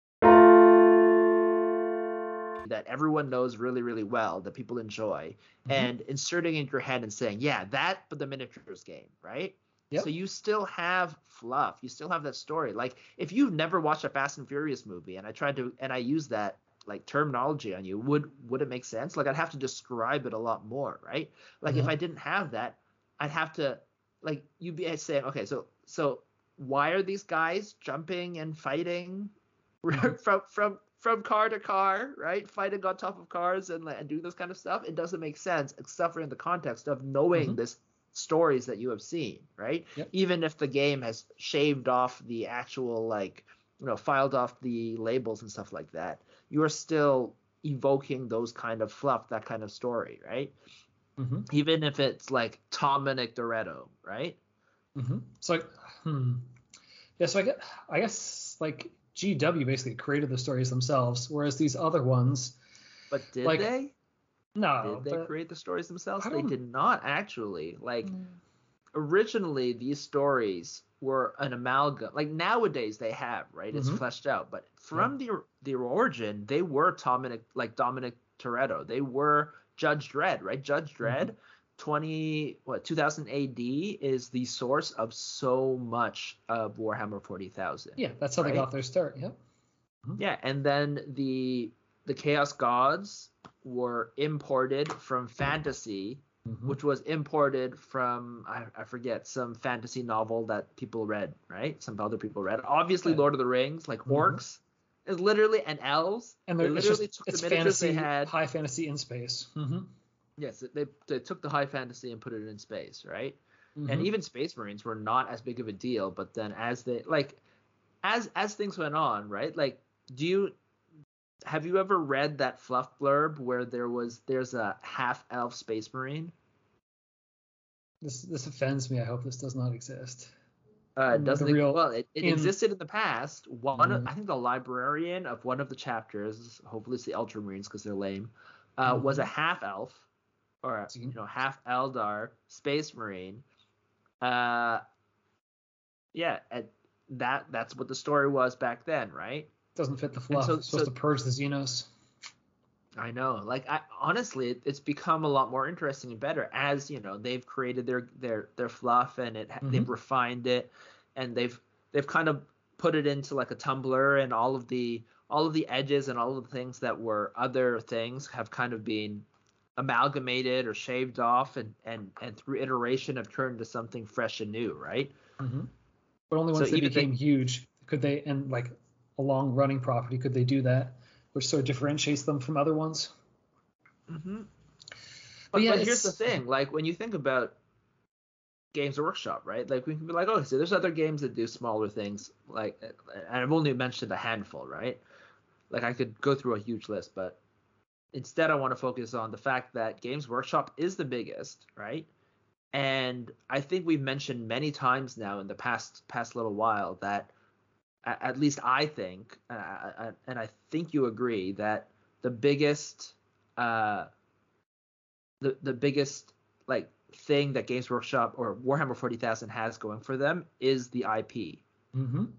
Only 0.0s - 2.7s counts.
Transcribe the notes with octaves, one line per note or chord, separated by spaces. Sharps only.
A3 F4 A#5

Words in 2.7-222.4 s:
that everyone knows really, really well, that people enjoy, mm-hmm. and inserting in your head and saying, yeah, that, but the miniatures game, right? Yep. So you still have fluff. You still have that story. Like if you've never watched a Fast and Furious movie, and I tried to, and I use that like terminology on you would would it make sense like i'd have to describe it a lot more right like mm-hmm. if i didn't have that i'd have to like you'd be saying okay so so why are these guys jumping and fighting mm-hmm. from from from car to car right fighting on top of cars and and doing this kind of stuff it doesn't make sense except for in the context of knowing mm-hmm. this stories that you have seen right yep. even if the game has shaved off the actual like you know filed off the labels and stuff like that you are still evoking those kind of fluff that kind of story right mm-hmm. even if it's like dominic Toretto, right mm-hmm. so hmm. yeah so i get i guess like gw basically created the stories themselves whereas these other ones but did like, they no did they create the stories themselves they did not actually like mm. Originally these stories were an amalgam. Like nowadays they have, right? It's mm-hmm. fleshed out. But from yeah. the the origin, they were Dominic like Dominic Toretto. They were Judge Dredd, right? Judge Dredd, mm-hmm. 20 what 2000 AD is the source of so much of Warhammer 40,000. Yeah, that's how right? they got their start. Yep. Mm-hmm. Yeah, and then the the Chaos Gods were imported from fantasy mm-hmm. which was imported from I, I, forget some fantasy novel that people read, right? Some other people read. Obviously, yeah. Lord of the Rings, like mm-hmm. orcs, is literally and elves. And they literally just, took the miniatures fantasy, they had, high fantasy in space. Mm-hmm. Yes, they they took the high fantasy and put it in space, right? And mm-hmm. even Space Marines were not as big of a deal, but then as they like as as things went on, right? Like, do you have you ever read that fluff blurb where there was there's a half elf space marine? This this offends me. I hope this does not exist. Uh, it doesn't real, well. It, it in, existed in the past. One, mm. of, I think the librarian of one of the chapters, hopefully it's the Ultramarines because they're lame, uh, mm. was a half elf or you know half Eldar space marine. Uh, yeah, that that's what the story was back then, right? Doesn't fit the fluff. So, it's supposed so, to purge the Xenos. I know. Like I honestly, it, it's become a lot more interesting and better as you know they've created their their their fluff and it mm-hmm. they've refined it and they've they've kind of put it into like a tumbler and all of the all of the edges and all of the things that were other things have kind of been amalgamated or shaved off and and and through iteration have turned to something fresh and new, right? Mm-hmm. But only once so they became they, huge could they and like a long running property could they do that which sort of differentiates them from other ones. Mm-hmm. But, but yeah, but here's the thing: like when you think about Games Workshop, right? Like we can be like, oh, so there's other games that do smaller things. Like, and I've only mentioned a handful, right? Like I could go through a huge list, but instead I want to focus on the fact that Games Workshop is the biggest, right? And I think we've mentioned many times now in the past past little while that a- at least I think, uh, uh, and I think you agree that the biggest, uh, the the biggest like thing that Games Workshop or Warhammer 40,000 has going for them is the IP. Mm-hmm.